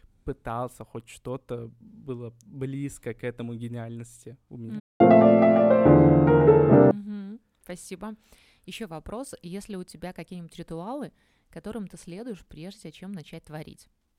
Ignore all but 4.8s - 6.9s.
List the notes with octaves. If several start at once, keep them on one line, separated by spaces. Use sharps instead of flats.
A#2 F3 A3 C4 F5
E5
D5
E5
D5
C5
E2 D3 F3
A#4
A#4
A4
C3 G3 A#3 D4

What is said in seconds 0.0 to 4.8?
пытался хоть что-то было близко к этому гениальности у меня.